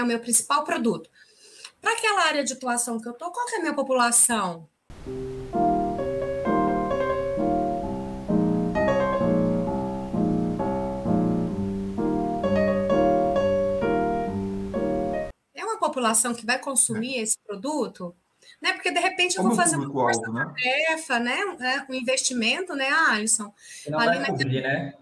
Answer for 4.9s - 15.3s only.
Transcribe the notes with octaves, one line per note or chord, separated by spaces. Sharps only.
C3
D#3 G3 A#3 F4
C3 C#5
C#5
D#3 G3 A#3 F4 C5
C5
C3 C#5
C5
C#5
D#3 G3 A#3 F4
C2
A#2 F3 G#3 D#4
C2 D#5
C#5
C5
C#5
A#2 F3 G#3 D#4
C2
A#2 F3 G#3 D#4
C2 C#5
A#2 F3 G#3 D#4
G2
D#3 G3 A#3 F4
G2 C#5
D#5
C#5
D#3 G3 A#3 F4 C#5
G2 C#5
D#3 G3 A#3 F4 A#4
G2
D#3 G3 A#3 F4 C#5
D#5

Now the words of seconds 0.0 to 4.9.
É o meu principal produto. Para aquela área de atuação que eu estou, qual que é a minha população?